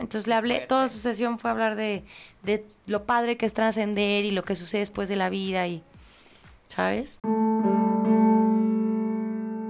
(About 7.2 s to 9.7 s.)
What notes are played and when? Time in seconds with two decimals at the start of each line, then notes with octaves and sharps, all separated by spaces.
7.24 A3
7.59 A3
7.64 G3
8.05 A3